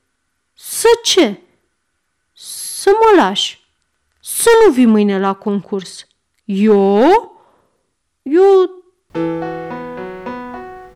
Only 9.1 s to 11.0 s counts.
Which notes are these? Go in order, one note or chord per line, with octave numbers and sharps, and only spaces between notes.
E3 A4
F#4
B3
F#3
B3
F#4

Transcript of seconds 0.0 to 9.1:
Să ce? Să mă lași. Să nu vii mâine la concurs. Eu? Eu